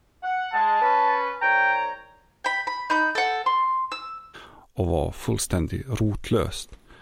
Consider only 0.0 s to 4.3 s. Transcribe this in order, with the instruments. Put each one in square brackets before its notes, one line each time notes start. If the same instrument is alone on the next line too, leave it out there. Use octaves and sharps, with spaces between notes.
[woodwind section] F#5
[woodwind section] G#3 [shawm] A5
[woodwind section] C#4 B4
[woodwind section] C2 C#5 A#5 [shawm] G5
[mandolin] G5 B5
B5
D#4 B5 G6
A4 F#5
C6
E6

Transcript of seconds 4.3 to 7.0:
Och var fullständigt rotlöst.